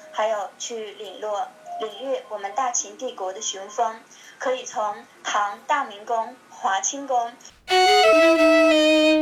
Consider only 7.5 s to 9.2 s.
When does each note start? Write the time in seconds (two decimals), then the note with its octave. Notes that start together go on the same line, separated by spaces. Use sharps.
7.69 F#4 F#5
7.87 G#4
8.03 A4 E5
8.14 D#4
8.21 E4
8.38 D#4 E5
8.71 D#5